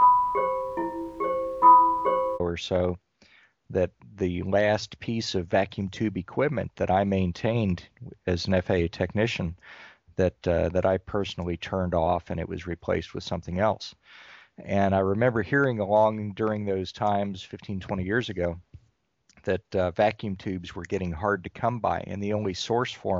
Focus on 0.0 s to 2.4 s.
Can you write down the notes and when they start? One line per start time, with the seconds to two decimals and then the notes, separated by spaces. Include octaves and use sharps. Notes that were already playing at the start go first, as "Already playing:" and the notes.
Already playing: B5 D#6
0.35 G4 C5
0.77 E4
1.20 G4 C5
1.62 E4 B5 D#6
2.05 G4 C5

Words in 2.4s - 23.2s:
or so, that the last piece of vacuum tube equipment that I maintained as an FAA technician that uh, that I personally turned off and it was replaced with something else. And I remember hearing along during those times 15 20 years ago that uh, vacuum tubes were getting hard to come by and the only source for